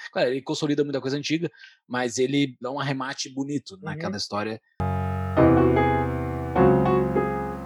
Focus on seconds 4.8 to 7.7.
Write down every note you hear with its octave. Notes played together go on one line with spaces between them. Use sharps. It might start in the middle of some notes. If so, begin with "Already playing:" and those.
Already playing: F#2 C#3
E2 C3 E3 D#5
F#4
G#4
C#2 C#3 F#3 C4 F#4
F#4
G#4